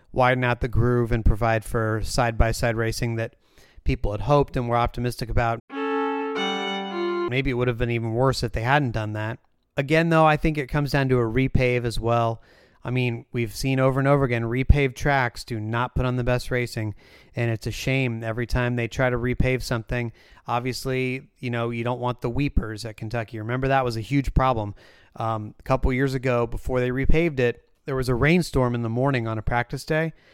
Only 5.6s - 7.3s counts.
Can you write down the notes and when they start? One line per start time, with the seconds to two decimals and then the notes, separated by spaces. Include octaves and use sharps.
5.71 C#4 A4
6.36 G3 F#5
6.91 F4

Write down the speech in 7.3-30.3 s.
Maybe it would have been even worse if they hadn't done that. Again, though, I think it comes down to a repave as well. I mean, we've seen over and over again repaved tracks do not put on the best racing, and it's a shame every time they try to repave something. Obviously, you know, you don't want the weepers at Kentucky. Remember that was a huge problem um, a couple years ago before they repaved it. There was a rainstorm in the morning on a practice day,